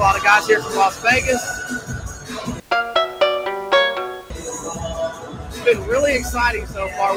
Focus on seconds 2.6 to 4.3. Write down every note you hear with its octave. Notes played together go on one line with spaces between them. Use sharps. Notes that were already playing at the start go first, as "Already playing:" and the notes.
A#3 F5
B2 E5
B2 D5
G3
A#3 C#5
B2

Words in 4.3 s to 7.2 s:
It's been really exciting so far.